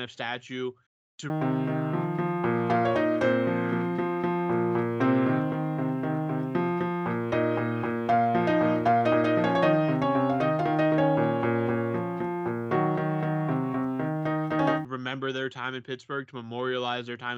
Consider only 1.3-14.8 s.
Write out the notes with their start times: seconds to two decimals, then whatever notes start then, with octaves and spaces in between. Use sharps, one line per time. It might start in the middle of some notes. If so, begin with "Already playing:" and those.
Already playing: D#3
1.41 C3
1.67 D#3
1.93 F3
2.18 F3
2.44 A#2
2.69 A#2 F4 F5
2.85 C#5
2.95 A#2 D#4 D#5
3.21 A#2 C4 C5
3.47 F3
3.72 F3
3.98 F3
4.24 F3
4.49 A#2
4.75 A#2
5.00 C3 C4 C5
5.26 D#3
5.52 D#3
5.78 C3
6.03 D#3
6.29 C3
6.55 F3
6.81 F3
7.06 A#2
7.32 A#2 D#4 D#5
7.57 A#2
7.83 A#2
8.09 A#2 F4 F5
8.35 F3
8.47 D#4 D#5
8.61 A#2
8.85 A#2 F4 F5
9.05 D#4 D#5
9.12 A#2
9.24 D#4 D#5
9.37 F3
9.44 C#4 C#5
9.55 C#5
9.62 D#3 D#4 D#5
9.88 C3
10.02 C#4 C#5
10.15 C3
10.30 F5
10.40 D#3 D#4 D#5
10.59 F4 F5
10.65 D#3
10.79 D#4 D#5
10.92 D#3
10.98 C#4 C#5
11.17 A#2
11.43 A#2
11.68 A#2
11.94 F3
12.20 F3
12.46 A#2
12.71 D#3 F#3 F#4
12.97 D#3
13.22 D#3
13.49 C3
13.74 C3
13.99 D#3
14.25 D#3 D#4
14.50 D#3 D#4
14.59 C#4
14.67 D#3 D#4